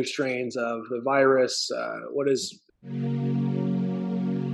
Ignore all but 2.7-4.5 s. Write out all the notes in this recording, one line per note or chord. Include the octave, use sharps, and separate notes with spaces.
C#3 F#3 A#3